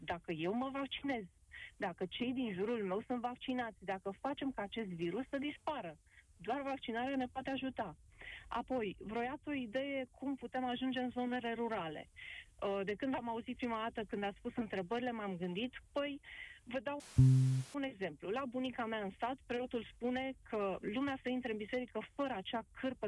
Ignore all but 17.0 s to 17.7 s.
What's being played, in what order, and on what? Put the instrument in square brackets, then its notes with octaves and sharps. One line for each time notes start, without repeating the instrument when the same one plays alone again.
[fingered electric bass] C3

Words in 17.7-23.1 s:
un exemplu. La bunica mea în sat, preotul spune că lumea să intre în biserică fără acea cârpă